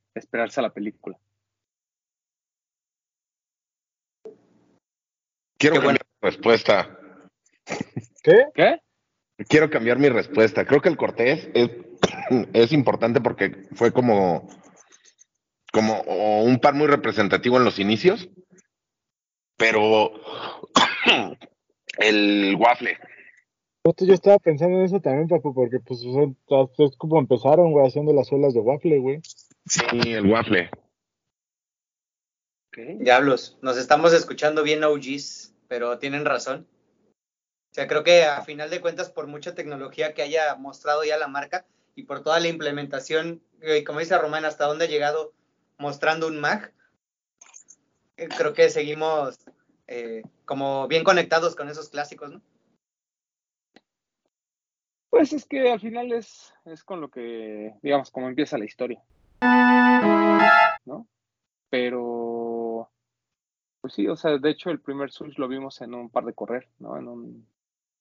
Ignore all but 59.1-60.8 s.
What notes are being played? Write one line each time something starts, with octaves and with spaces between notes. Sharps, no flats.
B3 A5
G#3 E4
E5 F5 G#5 A5